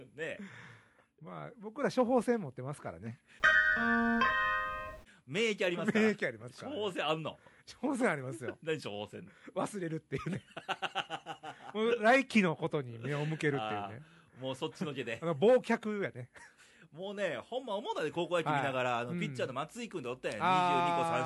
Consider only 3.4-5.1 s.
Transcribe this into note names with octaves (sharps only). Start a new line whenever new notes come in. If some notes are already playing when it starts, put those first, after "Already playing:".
D#5 F#6 G6 A6
A#3
C5 D#5